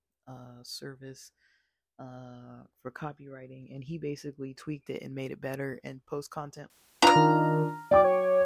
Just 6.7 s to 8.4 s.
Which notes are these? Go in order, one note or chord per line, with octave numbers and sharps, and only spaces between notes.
D4 F4 A#5 F6
D#3
F#3 D5 G5 D6
C#5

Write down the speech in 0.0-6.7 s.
uh, service uh, for copywriting, and he basically tweaked it and made it better and post content